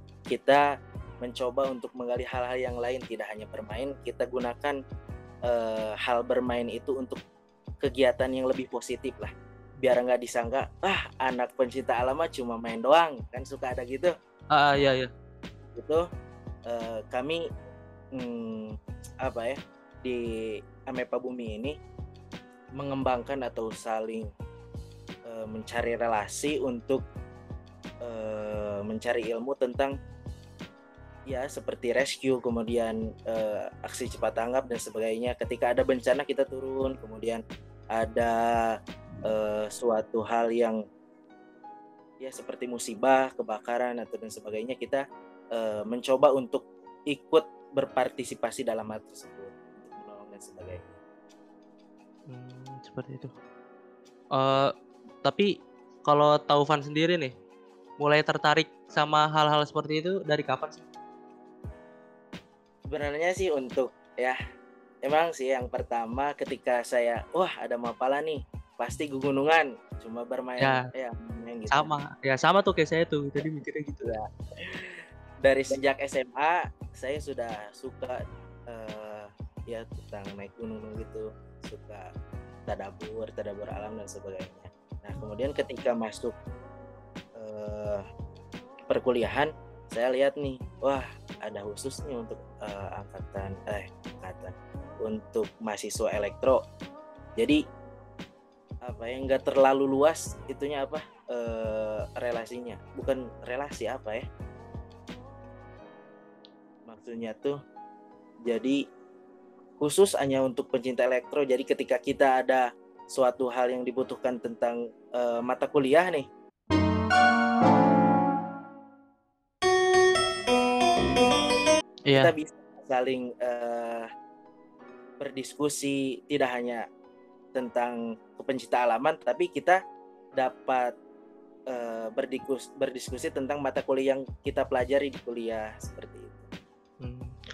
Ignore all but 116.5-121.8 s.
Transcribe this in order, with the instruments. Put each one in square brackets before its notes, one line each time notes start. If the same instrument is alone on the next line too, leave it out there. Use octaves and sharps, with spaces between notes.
[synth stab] F#2 D#4 C6 [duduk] A3
[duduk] A#3 [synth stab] D5 C#6 F6 [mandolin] F#5
[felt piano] A2 F3 [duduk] C#4 [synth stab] D4 E4
[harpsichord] F#4
F#4
E5
B3
F4
C2
B3
D4
B4
D#4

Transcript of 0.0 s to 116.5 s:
Kita mencoba untuk menggali hal-hal yang lain, tidak hanya bermain. Kita gunakan eh, hal bermain itu untuk kegiatan yang lebih positif lah. Biar nggak disangka, ah anak pencinta alam cuma main doang, kan suka ada gitu. Ah iya iya. itu eh, kami hmm, apa ya di Amepa Bumi ini mengembangkan atau saling eh, mencari relasi untuk eh, mencari ilmu tentang ya seperti rescue kemudian eh, aksi cepat tanggap dan sebagainya ketika ada bencana kita turun kemudian ada eh, suatu hal yang ya seperti musibah kebakaran atau dan sebagainya kita eh, mencoba untuk ikut berpartisipasi dalam hal tersebut untuk menolong dan sebagainya. Hmm, seperti itu. Eh, tapi kalau Taufan sendiri nih, mulai tertarik sama hal-hal seperti itu dari kapan sih? Sebenarnya sih untuk ya emang sih yang pertama ketika saya wah ada Mapala nih pasti gunungan cuma bermain Ya. ya main gitu. Sama, ya sama tuh kayak saya tuh. Tadi mikirnya gitu. Ya. Dari sejak SMA saya sudah suka eh, ya tentang naik gunung gitu, suka tadabur, tadabur alam dan sebagainya. Nah kemudian ketika masuk eh, perkuliahan, saya lihat nih, wah ada khususnya untuk eh, angkatan eh angkatan untuk mahasiswa elektro. Jadi apa yang nggak terlalu luas itunya apa eh, relasinya bukan relasi apa ya maksudnya tuh jadi khusus hanya untuk pencinta elektro jadi ketika kita ada suatu hal yang dibutuhkan tentang eh, mata kuliah nih